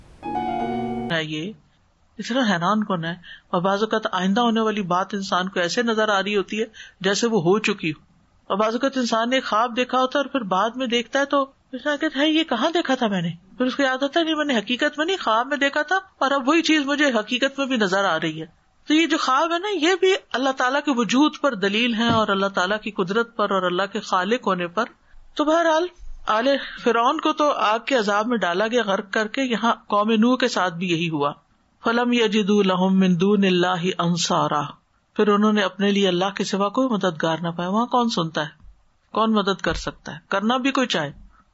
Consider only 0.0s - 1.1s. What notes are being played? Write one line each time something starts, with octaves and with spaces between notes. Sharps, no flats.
D3 F3 A#3 G#5
F#5
F5
B2 A#3 F#5